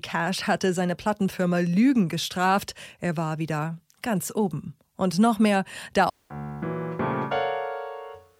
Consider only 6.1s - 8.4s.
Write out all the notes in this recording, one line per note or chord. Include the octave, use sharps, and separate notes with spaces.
D2
A#2 E3 F#3
A#2 C#3 F3 G3 A3
A4 A#4 C#5 D5 F5 F#5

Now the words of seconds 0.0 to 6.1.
Cash hatte seine Plattenfirma Lügen gestraft. Er war wieder ganz oben. Und noch mehr, der